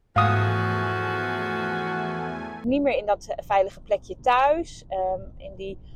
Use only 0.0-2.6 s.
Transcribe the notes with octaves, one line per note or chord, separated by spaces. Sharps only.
E2 G#2 F3 A3 F#4 F5 G#5 D#6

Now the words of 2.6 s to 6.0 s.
niet meer in dat veilige plekje thuis, in die